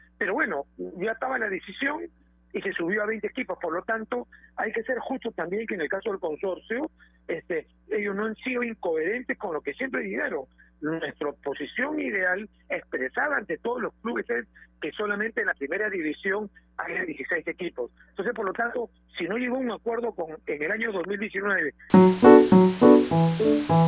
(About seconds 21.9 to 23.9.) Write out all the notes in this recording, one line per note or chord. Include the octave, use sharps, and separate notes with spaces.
F#3
B3 D4 F#4 A4
F#3
B3 D4 F#4 A4
E3
A3 D4
E3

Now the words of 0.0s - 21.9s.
Pero bueno, ya estaba la decisión y se subió a 20 equipos, por lo tanto, hay que ser justos también que en el caso del consorcio, este, ellos no han sido incoherentes con lo que siempre dijeron. Nuestra posición ideal expresada ante todos los clubes es que solamente en la primera división haya 16 equipos. Entonces, por lo tanto, si no llegó a un acuerdo con en el año 2019